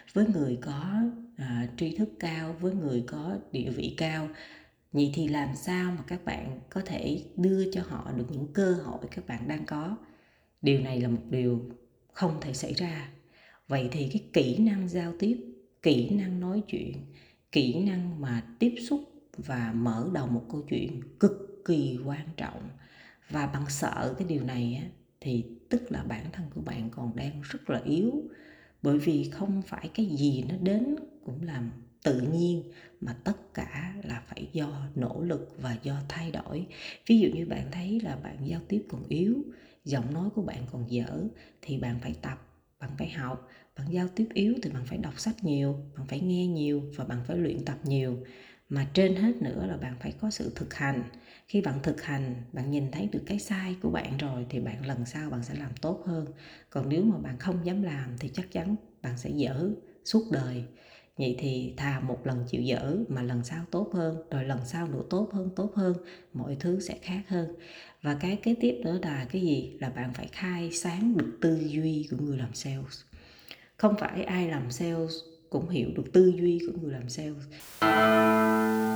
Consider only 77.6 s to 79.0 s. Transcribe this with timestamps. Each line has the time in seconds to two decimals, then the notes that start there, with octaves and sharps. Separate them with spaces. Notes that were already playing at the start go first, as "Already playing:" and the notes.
77.82 A2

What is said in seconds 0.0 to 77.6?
với người có à, tri thức cao với người có địa vị cao vậy thì làm sao mà các bạn có thể đưa cho họ được những cơ hội các bạn đang có? Điều này là một điều không thể xảy ra. Vậy thì cái kỹ năng giao tiếp kỹ năng nói chuyện kỹ năng mà tiếp xúc và mở đầu một câu chuyện cực kỳ quan trọng. Và bạn sợ cái điều này á, thì tức là bản thân của bạn còn đang rất là yếu. Bởi vì không phải cái gì nó đến cũng làm tự nhiên mà tất cả là phải do nỗ lực và do thay đổi. Ví dụ như bạn thấy là bạn giao tiếp còn yếu, giọng nói của bạn còn dở, thì bạn phải tập, bạn phải học. Bạn giao tiếp yếu thì bạn phải đọc sách nhiều, bạn phải nghe nhiều và bạn phải luyện tập nhiều. Mà trên hết nữa là bạn phải có sự thực hành. Khi bạn thực hành, bạn nhìn thấy được cái sai của bạn rồi thì bạn lần sau bạn sẽ làm tốt hơn. Còn nếu mà bạn không dám làm thì chắc chắn bạn sẽ dở suốt đời vậy thì thà một lần chịu dở mà lần sau tốt hơn, rồi lần sau nữa tốt hơn tốt hơn, mọi thứ sẽ khác hơn. Và cái kế tiếp nữa là cái gì? Là bạn phải khai sáng được tư duy của người làm sales. Không phải ai làm sales cũng hiểu được tư duy của người làm sales.